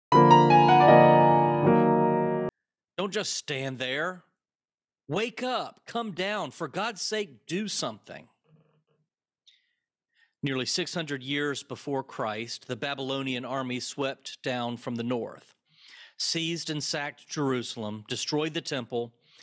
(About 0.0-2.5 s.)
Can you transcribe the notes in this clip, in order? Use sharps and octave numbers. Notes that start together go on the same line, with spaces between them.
D3 F3 A#3 B5
A#5
G#5
F#5
D5
D3 F3 A#3 D#5
D#3 F#3 A#3